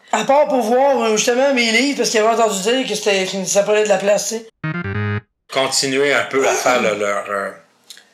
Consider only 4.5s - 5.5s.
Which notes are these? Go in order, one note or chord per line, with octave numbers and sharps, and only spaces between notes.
D#3
F3
G2
G#2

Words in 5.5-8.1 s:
Continuer un peu à faire le- leur, euh,